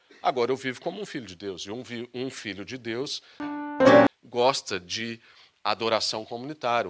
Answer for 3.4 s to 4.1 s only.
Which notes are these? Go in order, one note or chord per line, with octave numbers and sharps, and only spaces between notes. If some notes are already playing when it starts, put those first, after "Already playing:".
Already playing: D4
C4
A#2 F#3 A#3 C#4 D4 G4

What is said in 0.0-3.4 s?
Agora eu vivo como um filho de Deus, e um, um filho de Deus